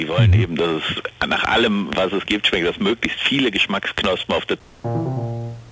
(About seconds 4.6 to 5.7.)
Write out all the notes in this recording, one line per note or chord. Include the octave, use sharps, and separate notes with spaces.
A#2
E3
C3
A#2